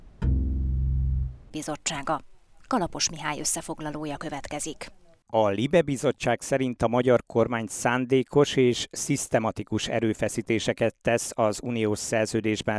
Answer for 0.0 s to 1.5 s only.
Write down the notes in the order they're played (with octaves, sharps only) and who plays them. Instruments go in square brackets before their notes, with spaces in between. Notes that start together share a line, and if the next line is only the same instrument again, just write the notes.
[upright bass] F1 C2